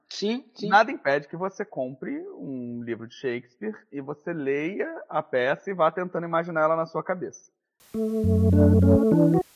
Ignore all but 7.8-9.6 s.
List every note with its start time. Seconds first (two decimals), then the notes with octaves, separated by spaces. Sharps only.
7.94 A3
8.24 F#2
8.52 A3 D4
8.82 A3 C#4
9.11 E3 D4
9.34 F#4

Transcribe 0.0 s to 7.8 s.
Sim, sim. Nada impede que você compre um livro de Shakespeare e você leia a peça e vá tentando imaginar ela na sua cabeça.